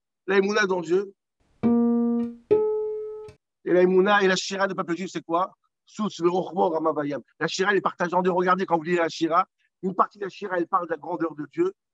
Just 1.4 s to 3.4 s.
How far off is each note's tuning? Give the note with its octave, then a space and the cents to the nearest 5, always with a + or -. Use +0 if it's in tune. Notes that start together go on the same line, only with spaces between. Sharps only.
A#3 +20
A4 -45